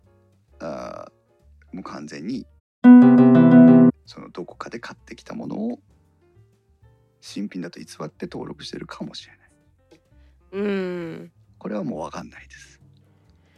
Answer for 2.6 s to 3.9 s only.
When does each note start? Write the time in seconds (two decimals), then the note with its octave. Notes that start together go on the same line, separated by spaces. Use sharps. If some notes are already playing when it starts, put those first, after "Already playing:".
2.84 B3
3.02 C3
3.18 C3
3.35 E3
3.51 B3
3.67 C3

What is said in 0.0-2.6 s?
あーもう完全に